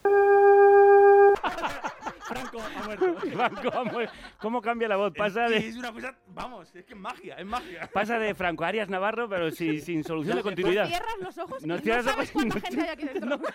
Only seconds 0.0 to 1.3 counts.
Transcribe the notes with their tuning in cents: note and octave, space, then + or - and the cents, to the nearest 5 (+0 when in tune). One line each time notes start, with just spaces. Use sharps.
G4 +40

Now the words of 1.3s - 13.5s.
Franco ha muerto. Franco ha muerto. ¿Cómo cambia la voz? Pasa Es que de, Es una cosa, vamos, es que es magia, es magia. pasa de Franco Arias Navarro, pero sin, sin solución de continuidad. Cierras los ojos No y cierras no los sabes ojos, cuánta no gente hay aquí dentro.